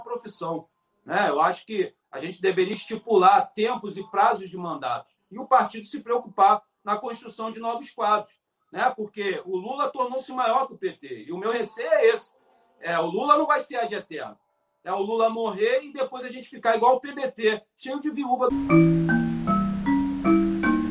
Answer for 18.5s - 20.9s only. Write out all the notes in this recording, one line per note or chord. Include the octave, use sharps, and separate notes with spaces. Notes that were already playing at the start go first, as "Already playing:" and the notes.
Already playing: C#4
E3 E4
A#3
G3
C#4
G3 E4
A#3 D#4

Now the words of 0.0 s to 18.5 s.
profissão. Né? Eu acho que a gente deveria estipular tempos e prazos de mandatos e o partido se preocupar na construção de novos quadros. Né? Porque o Lula tornou-se maior que o PT. E o meu receio é esse. É, o Lula não vai ser a de eterno. É o Lula morrer e depois a gente ficar igual o PDT, cheio de viúva